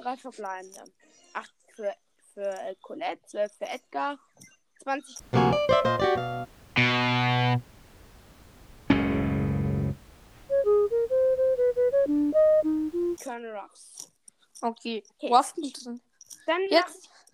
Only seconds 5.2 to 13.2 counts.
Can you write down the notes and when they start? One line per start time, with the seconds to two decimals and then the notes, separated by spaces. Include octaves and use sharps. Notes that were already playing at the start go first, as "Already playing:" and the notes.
5.33 D2 C3 F3 A#3 F#4 G#5
5.53 D5
5.69 C5 D5 E5
5.85 A#2 C5 D#5 F5
6.00 F#4 G4 D5
6.15 B2 F5
6.78 B2
8.90 F#1 C#2 A2 C#4
10.50 C#5
10.65 G#4
10.91 A#4
11.10 C5
11.37 C5
11.57 B4
11.76 B4
11.92 C#5
12.07 D4
12.34 D#5
12.64 D#4
12.93 F4